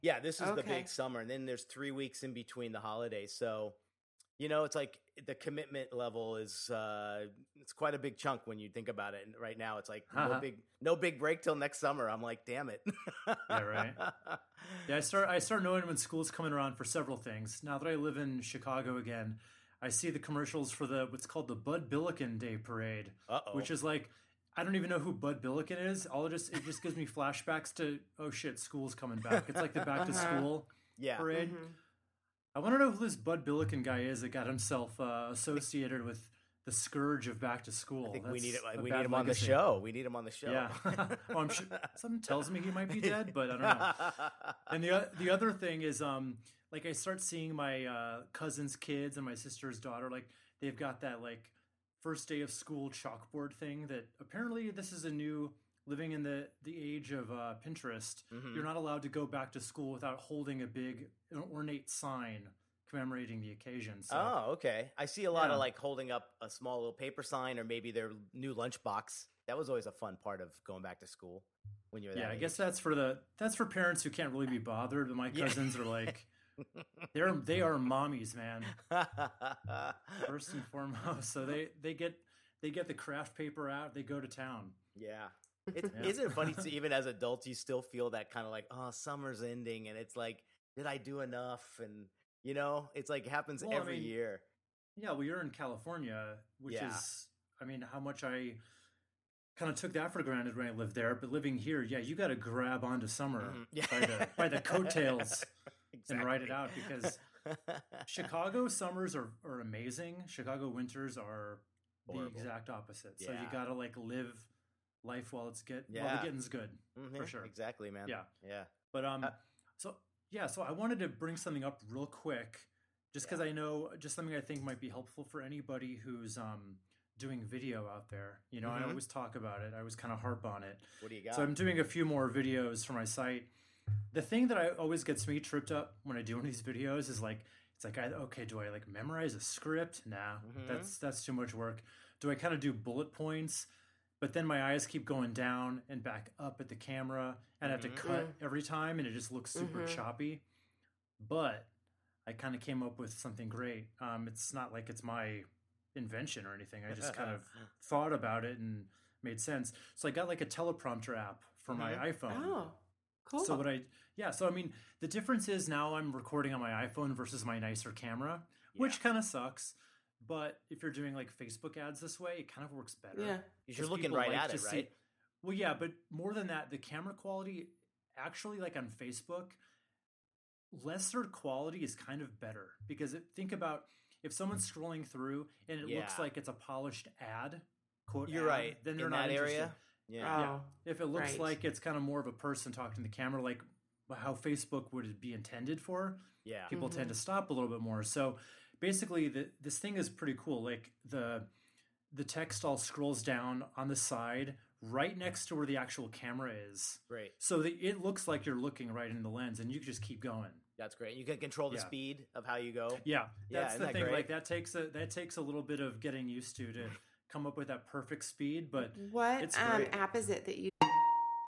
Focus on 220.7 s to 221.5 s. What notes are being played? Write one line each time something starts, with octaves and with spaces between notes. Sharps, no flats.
A#5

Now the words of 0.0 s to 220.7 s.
Yeah, this is the big summer, and then there's three weeks in between the holidays. So, you know, it's like the commitment level is uh it's quite a big chunk when you think about it. And right now, it's like no Uh-huh. big no big break till next summer. I'm like, damn it. Yeah, right. yeah. I start I start knowing when school's coming around for several things. Now that I live in Chicago again, I see the commercials for the what's called the Bud Billiken Day Parade, Uh-oh. which is like I don't even know who Bud Billiken is. All it just it just gives me flashbacks to oh shit, school's coming back. It's like the back to Uh-huh. school yeah. parade. Mhm. I want to know who this Bud Billiken guy is that got himself uh, associated with the scourge of back to school. I think we need it. We need him on the show. We need him on the show. Yeah. well, I'm sure, something tells me he might be dead, but I don't know. And the the other thing is, um, like I start seeing my uh, cousin's kids and my sister's daughter, like they've got that like first day of school chalkboard thing. That apparently this is a new living in the the age of uh, Pinterest. Mhm. You're not allowed to go back to school without holding a big ornate sign commemorating the occasion. So Oh, okay. I see a lot Yeah. of like holding up a small little paper sign or maybe their new lunchbox. That was always a fun part of going back to school when you're yeah, I guess that's for the that's for parents who can't really be bothered. But my Yeah. cousins are like, they're they are mommies, man. first and foremost. So they they get they get the craft paper out. They go to town. yeah. It's, Yeah. Isn't it funny to even as adults you still feel that kind of like oh summer's ending and it's like did I do enough and you know it's like happens Well, I every mean, year. Yeah, well, you're in California, which Yeah. is, I mean, how much I kind of took that for granted when I lived there. But living here, yeah, you got to grab onto summer Mhm. Yeah. by the by the coattails and ride it out because Chicago summers are, are amazing. Chicago winters are the exact opposite. So you got to like live life while it's get while Yeah. the getting's good. Mhm, sure. Exactly, man. Yeah. Yeah. But um, Uh, so yeah, so I wanted to bring something up real quick, just because I know just something I think might be helpful for anybody who's um doing video out there. You know, I Mhm. always talk about it. I always kind of harp on it. What do you got? So I'm doing a few more videos for my site. The thing that I always gets me tripped up when I do one of these videos is like it's like I, okay, do I like memorize a script? Nah, Mhm. that's that's too much work. Do I kind of do bullet points? But then my eyes keep going down and back up at the camera and I have to Mhm. cut every time and it just looks super Mhm. choppy. But I kind of came up with something great. Um, it's not like it's my invention or anything. I just kind of thought about it and made sense. So I got like a teleprompter app for my Mhm. iPhone. Oh, cool. So what I yeah, so I mean the difference is now I'm recording on my iPhone versus my nicer camera, which kind of sucks. But if you're doing like Facebook ads this way, it kind of works better. yeah. You're looking right like at to it, see- right? well, yeah, but more than that, the camera quality actually, like on Facebook, lesser quality is kind of better because it, think about if someone's scrolling through and it looks like it's a polished ad, quote, You're ad, right. Then they're in not that interested. area. Yeah. Yeah. Oh, If it looks Right. like it's kind of more of a person talking to the camera, like how Facebook would be intended for, Yeah. people tend mm-hmm. to stop a little bit more. So basically, the, this thing is pretty cool. Like the the text all scrolls down on the side, right next to where the actual camera is, Great. so that it looks like you're looking right in the lens, and you can just keep going. That's great. You can control the Yeah. speed of how you go. Yeah, Yeah, that's isn't the that thing. great? Like that takes a that takes a little bit of getting used to to come up with that perfect speed, but what It's um, app is it that you